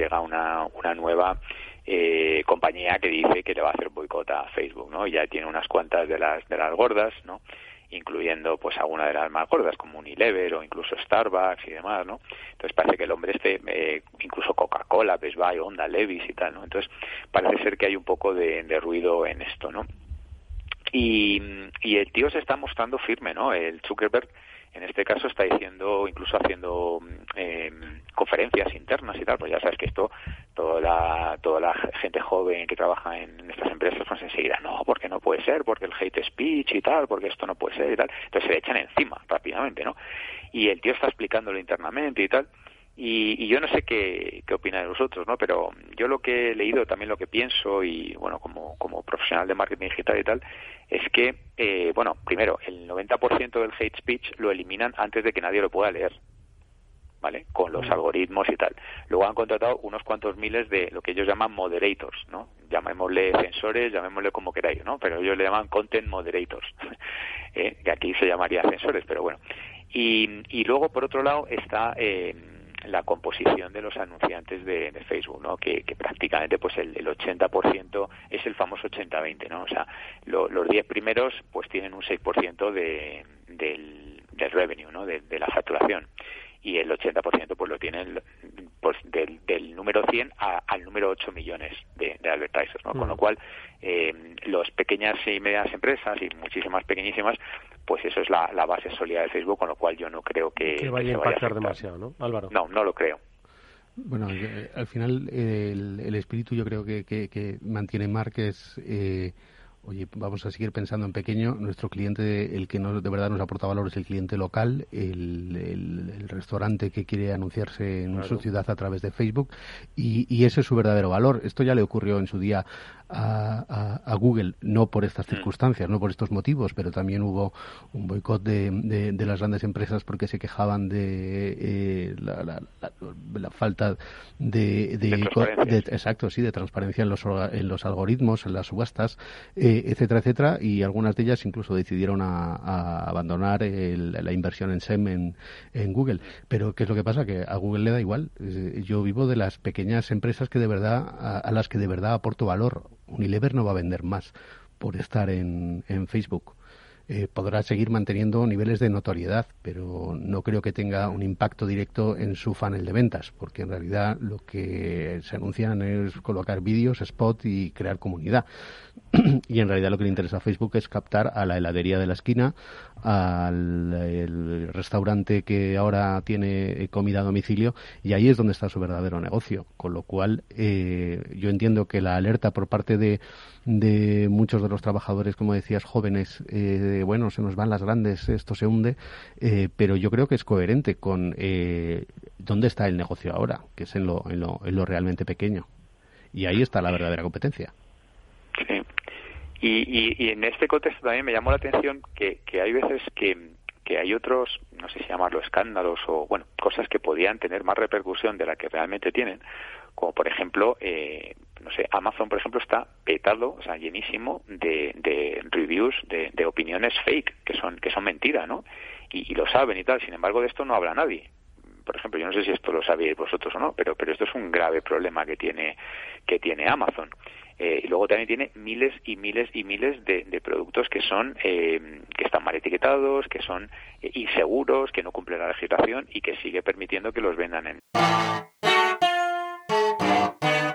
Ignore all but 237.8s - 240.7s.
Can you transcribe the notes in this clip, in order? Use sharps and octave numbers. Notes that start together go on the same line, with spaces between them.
G#2 E3
G#3 A3 F#4
F4
G#3
F#2 A#2
D3 B3